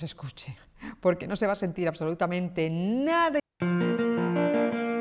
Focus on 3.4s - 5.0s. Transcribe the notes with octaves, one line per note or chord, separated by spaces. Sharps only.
F3
A#3
A#3
F3
D4
A#3
A#3